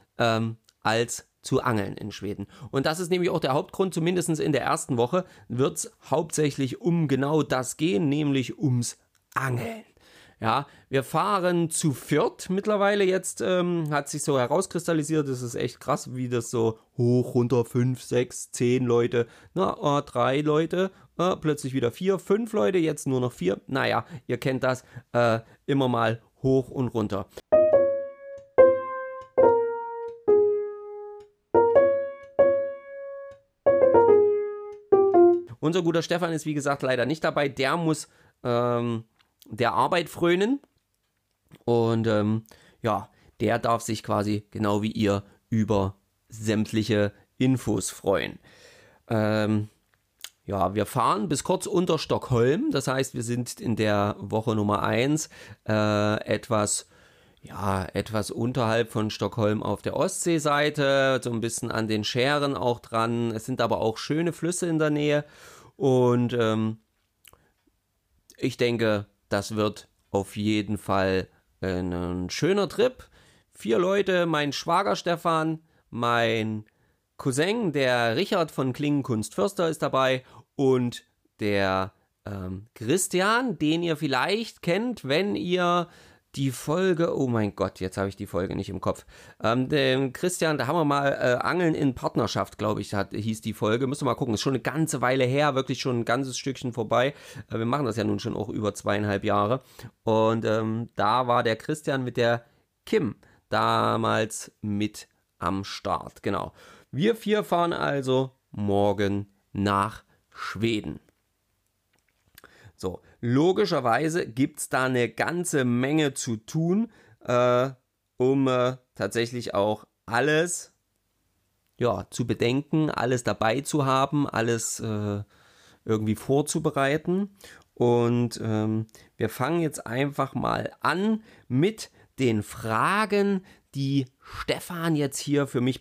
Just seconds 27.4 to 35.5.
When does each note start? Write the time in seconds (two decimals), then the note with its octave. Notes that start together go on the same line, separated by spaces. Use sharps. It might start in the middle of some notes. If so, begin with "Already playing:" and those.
27.52 D#5
27.73 C#5
28.58 C5
29.38 C5
29.43 A#4
30.28 G#4
31.54 A#4
31.75 C#5
32.39 C#5
33.66 C#5
33.81 C5
33.94 A#4
34.08 G#4
34.92 G4
35.14 F4